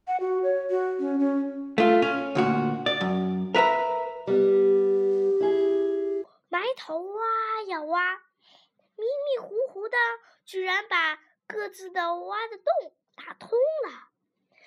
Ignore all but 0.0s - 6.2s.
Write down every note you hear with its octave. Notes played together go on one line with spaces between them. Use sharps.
F#5
F#4
C#5
F#4
C#4
C#4
A3 F4
C#4
D2 A#2 F#4
D5
F#2
A#4 B4 E5 A#5
G3 B3 G4
E4 G#4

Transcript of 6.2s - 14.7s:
埋头挖呀挖，迷迷糊糊的，居然把各自的挖的洞打通了。